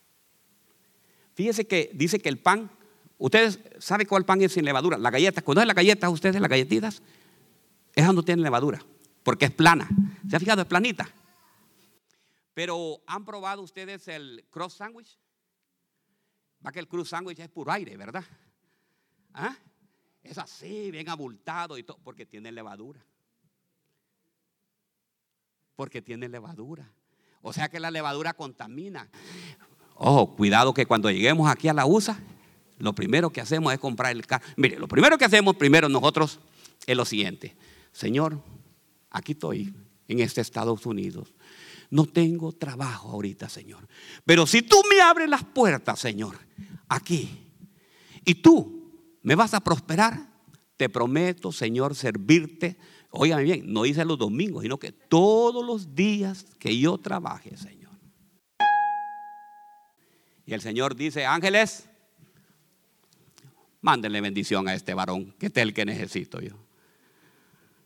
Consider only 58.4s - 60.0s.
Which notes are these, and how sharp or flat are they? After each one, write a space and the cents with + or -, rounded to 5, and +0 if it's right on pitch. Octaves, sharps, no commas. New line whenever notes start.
G#5 -5